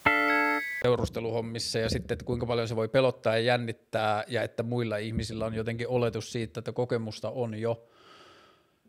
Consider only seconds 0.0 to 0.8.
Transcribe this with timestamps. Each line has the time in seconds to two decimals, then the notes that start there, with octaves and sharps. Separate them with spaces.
0.06 D4 A4 F5 B6
0.28 G#6 C#7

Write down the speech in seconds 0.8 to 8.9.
seurusteluhommissa ja sitten, että kuinka paljon se voi pelottaa ja jännittää ja että muilla ihmisillä on jotenkin oletus siitä, että kokemusta on jo.